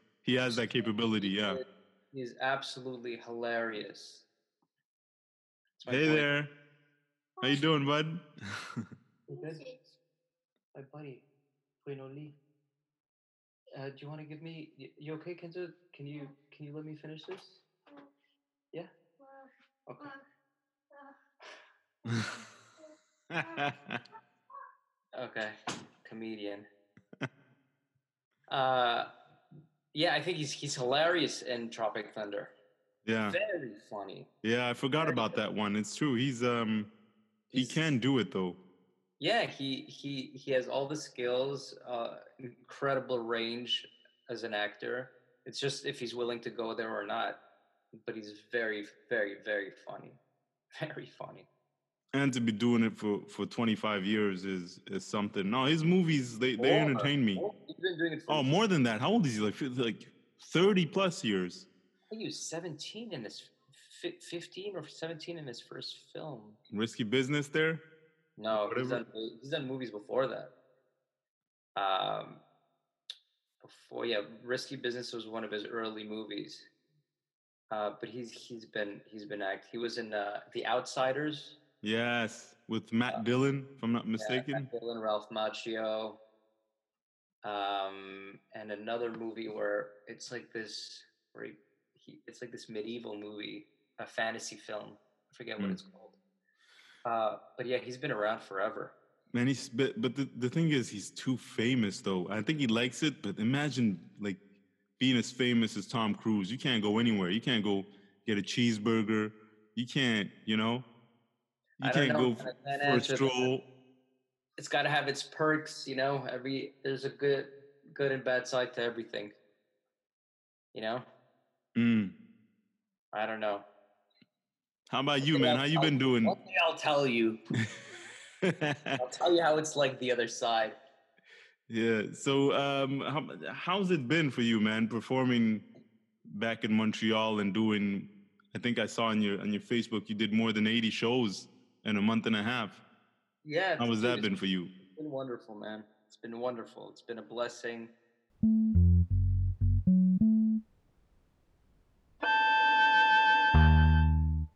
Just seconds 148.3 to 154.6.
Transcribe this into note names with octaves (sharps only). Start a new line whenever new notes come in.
A3
F2
F#1
F#1
F#3
A3
A5 G6
D#2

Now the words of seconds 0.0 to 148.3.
He has that capability. Yeah. he's absolutely hilarious. Hey point. there. How you doing, bud? My buddy, Bueno Lee. Uh, do you want to give me? You okay, Kenzo? Can you can you let me finish this? Yeah. Okay. Okay. Comedian. uh, yeah, I think he's he's hilarious in Tropic Thunder. yeah, Very funny. yeah. I forgot about that one. It's true. He's um, he He's- can do it though. Yeah, he he he has all the skills, uh, incredible range as an actor. It's just if he's willing to go there or not. But he's very, very, very funny. Very funny. And to be doing it for for 25 years is is something. No, his movies they they entertain me. More- He's been doing it for Oh, more than that. How old is he? Like like 30 plus years. I think he was 17 in his 15 or 17 in his first film. Risky business there. No, he's done, he's done movies before that. Um, before yeah, Risky Business was one of his early movies. Uh, but he's he's been he's been act. He was in uh, The Outsiders. Yes, with Matt Dillon, if I'm not Uh, Yeah, mistaken. Matt Dillon, Ralph Macchio. Um, and another movie where it's like this where he, he it's like this medieval movie, a fantasy film. I forget what Mm. it's called. Uh, but yeah, he's been around forever. Man, he's but, but the, the thing is he's too famous though. I think he likes it, but imagine like being as famous as Tom Cruise. You can't go anywhere. You can't go get a cheeseburger. You can't, you know. You can't know, go man. f- I can't for a stroll. It's got to have its perks, you know. Every there's a good good and bad side to everything. You know, Mm. I don't know. How about you, man? I'll How you been doing? One I'll tell you. I'll tell you how it's like the other side. Yeah. So, um, how, how's it been for you, man? Performing back in Montreal and doing. I think I saw on your on your Facebook you did more than eighty shows in a month and a half. Yeah. How has that been for you? It's been wonderful, man. It's been wonderful. It's been a blessing.